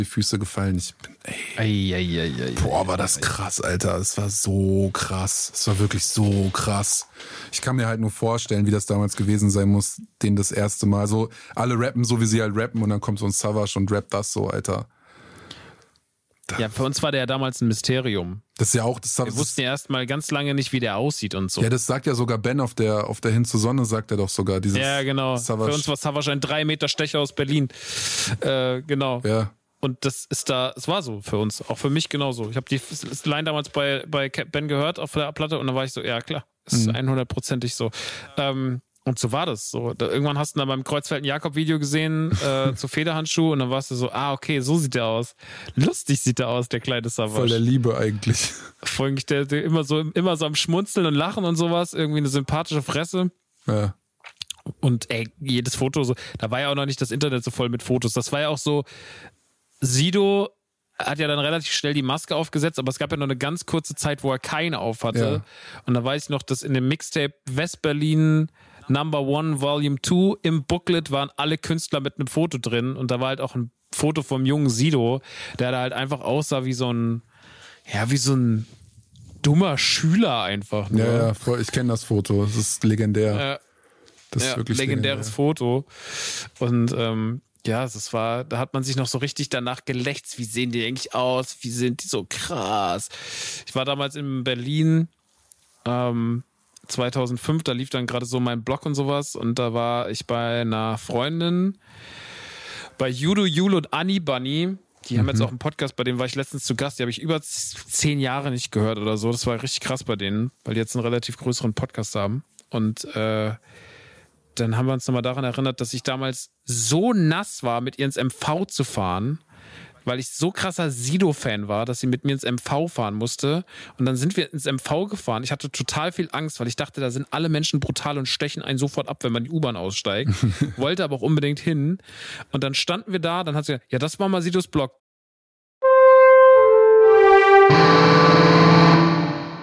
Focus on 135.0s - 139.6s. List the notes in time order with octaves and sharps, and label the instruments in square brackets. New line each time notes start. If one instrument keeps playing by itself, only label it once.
[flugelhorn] C5
A4
[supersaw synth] G4
[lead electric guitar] D3 E3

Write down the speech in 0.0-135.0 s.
die Füße gefallen. Ich bin, ey. Ei, ei, ei, boah, war das krass, Alter. Es war so krass. Es war wirklich so krass. Ich kann mir halt nur vorstellen, wie das damals gewesen sein muss, den das erste Mal so, alle rappen so, wie sie halt rappen und dann kommt so ein Savage und rappt das so, Alter. Ja, für uns war der ja damals ein Mysterium. Das ist ja auch, das Wir wussten ja erst mal ganz lange nicht, wie der aussieht und so. Ja, das sagt ja sogar Ben auf der, auf der Hin zur Sonne, sagt er doch sogar. Dieses ja, genau. Savage. Für uns war Savage ein drei Meter Stecher aus Berlin. Äh, genau. Ja. Und das ist da, es war so für uns, auch für mich genauso. Ich habe die Line damals bei, bei Ben gehört auf der Platte und dann war ich so, ja klar, ist mhm. 100%ig so. Ähm, und so war das. So, da, irgendwann hast du dann beim Kreuzfelden-Jakob-Video gesehen äh, zu Federhandschuh und dann warst du so, ah, okay, so sieht der aus. Lustig sieht der aus, der kleine Savage. Voll der Liebe eigentlich. Folglich, der, der immer so, immer so am Schmunzeln und Lachen und sowas, irgendwie eine sympathische Fresse. Ja. Und ey, jedes Foto so, da war ja auch noch nicht das Internet so voll mit Fotos. Das war ja auch so, Sido hat ja dann relativ schnell die Maske aufgesetzt, aber es gab ja noch eine ganz kurze Zeit, wo er keine auf hatte. Ja. Und da weiß ich noch, dass in dem Mixtape Westberlin Number One Volume 2. Im Booklet waren alle Künstler mit einem Foto drin und da war halt auch ein Foto vom jungen Sido, der da halt einfach aussah wie so ein, ja, wie so ein dummer Schüler einfach. Ne? Ja, ja, ich kenne das Foto. Das ist legendär. Ja, das ist ja, wirklich legendäres legendär. Foto. Und ähm, ja, das war, da hat man sich noch so richtig danach gelächzt. Wie sehen die eigentlich aus? Wie sind die so krass? Ich war damals in Berlin ähm, 2005, da lief dann gerade so mein Blog und sowas und da war ich bei einer Freundin, bei Judo, Jul und Annie Bunny. Die haben mhm. jetzt auch einen Podcast, bei dem war ich letztens zu Gast, die habe ich über zehn Jahre nicht gehört oder so. Das war richtig krass bei denen, weil die jetzt einen relativ größeren Podcast haben. Und äh, dann haben wir uns nochmal daran erinnert, dass ich damals so nass war, mit ihr ins MV zu fahren weil ich so krasser Sido-Fan war, dass sie mit mir ins MV fahren musste. Und dann sind wir ins MV gefahren. Ich hatte total viel Angst, weil ich dachte, da sind alle Menschen brutal und stechen einen sofort ab, wenn man die U-Bahn aussteigt. Wollte aber auch unbedingt hin. Und dann standen wir da, dann hat sie gesagt, ja, das war mal Sidos Blog.